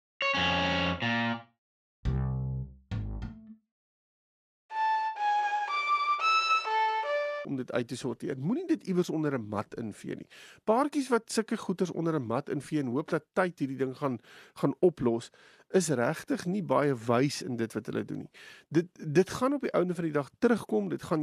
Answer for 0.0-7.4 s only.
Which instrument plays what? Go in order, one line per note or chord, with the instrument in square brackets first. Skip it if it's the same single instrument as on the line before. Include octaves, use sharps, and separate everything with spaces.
[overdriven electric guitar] C#5
F2 C#4
A#2
[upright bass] C2
G#1
A3
[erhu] A5
G#5
D6
E6
A4
D5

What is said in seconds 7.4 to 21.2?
om dit uit te sorteer. Moenie dit iewers onder 'n mat invee nie. Paartjies wat sulke goeters onder 'n mat invee en hoop dat tyd hierdie ding gaan gaan oplos, is regtig nie baie wys in dit wat hulle doen nie. Dit dit gaan op die ouene van die dag terugkom, dit gaan